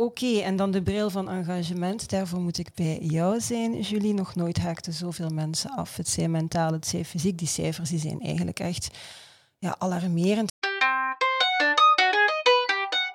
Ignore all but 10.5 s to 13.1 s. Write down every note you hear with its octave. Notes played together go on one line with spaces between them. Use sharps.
G4
C4
C5
F#5
D4
D#6
F#4
G#4
D#5
B4
G4
F#5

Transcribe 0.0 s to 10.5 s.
Oké, en dan de bril van engagement. Daarvoor moet ik bij jou zijn, Julie. Nog nooit haakten zoveel mensen af. Het zij mentaal, het zij fysiek. Die cijfers die zijn eigenlijk echt ja, alarmerend.